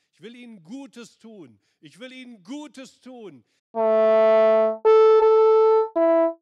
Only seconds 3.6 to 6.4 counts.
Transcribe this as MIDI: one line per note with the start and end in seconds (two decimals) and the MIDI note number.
3.77 4.71 57
4.86 5.19 69
5.22 5.82 69
5.96 6.26 64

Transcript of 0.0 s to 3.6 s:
ich will ihnen Gutes tun, ich will ihnen Gutes tun.